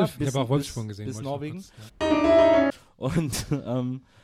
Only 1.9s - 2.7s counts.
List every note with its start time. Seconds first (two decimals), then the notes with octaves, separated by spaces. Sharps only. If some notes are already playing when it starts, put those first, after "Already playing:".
2.01 D#4
2.10 D4
2.24 E4
2.39 D#4
2.53 C#4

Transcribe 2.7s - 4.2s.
kurz, Und, ähm,